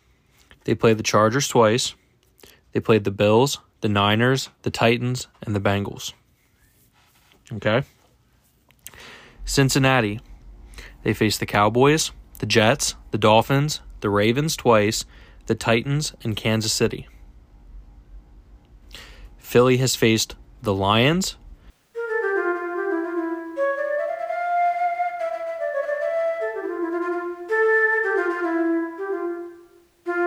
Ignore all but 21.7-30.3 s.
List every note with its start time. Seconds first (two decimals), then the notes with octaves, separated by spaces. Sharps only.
21.95 A#4
22.08 A4
22.22 G4
22.36 F4
22.56 F4
22.76 G4
22.90 E4
23.03 F4
23.17 E4
23.57 C#5
23.77 D5
23.98 E5
24.08 F5
24.18 E5
24.28 F5
25.20 E5
25.33 E5
25.46 E5
25.60 D5
25.73 C#5
25.83 E5
25.87 D5
26.01 E5
26.41 A4
26.55 G4
26.63 E4
26.68 F4
26.82 E4
26.92 F4
27.02 F4
27.12 F4
27.49 A4
28.03 G4
28.16 F4
28.30 F4
28.43 E4
28.98 G4
29.11 F4
30.06 F4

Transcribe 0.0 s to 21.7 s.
They played the Chargers twice. They played the Bills, the Niners, the Titans, and the Bengals. Okay? Cincinnati. They faced the Cowboys, the Jets, the Dolphins, the Ravens twice, the Titans, and Kansas City. Philly has faced the Lions,